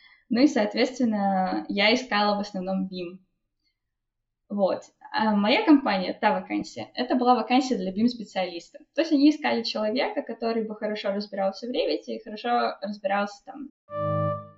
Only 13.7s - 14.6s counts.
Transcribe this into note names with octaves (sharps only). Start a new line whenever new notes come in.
G#2 D#3 D5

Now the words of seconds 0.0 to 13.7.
Ну и, соответственно, я искала в основном BIM. Вот. А моя компания, та вакансия, это была вакансия для BIM-специалиста. То есть они искали человека, который бы хорошо разбирался в Revit и хорошо разбирался там,